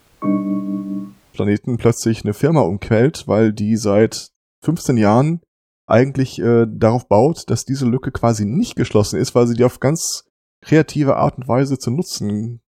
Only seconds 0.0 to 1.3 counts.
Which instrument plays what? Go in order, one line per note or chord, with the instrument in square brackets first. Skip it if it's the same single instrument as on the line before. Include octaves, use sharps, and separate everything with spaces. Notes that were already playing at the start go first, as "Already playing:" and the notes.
[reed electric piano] B2 G3 B3 D4 D#4 C#6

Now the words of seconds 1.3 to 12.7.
Planeten plötzlich eine Firma umquellt, weil die seit 15 Jahren eigentlich äh, darauf baut, dass diese Lücke quasi nicht geschlossen ist, weil sie die auf ganz kreative Art und Weise zu nutzen